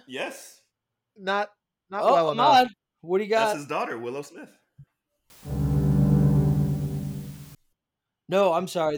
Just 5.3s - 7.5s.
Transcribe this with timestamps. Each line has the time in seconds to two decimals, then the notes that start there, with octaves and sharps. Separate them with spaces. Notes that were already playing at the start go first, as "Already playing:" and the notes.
5.44 F1 C#2 B2 D3 G3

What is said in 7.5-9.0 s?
No, I'm sorry.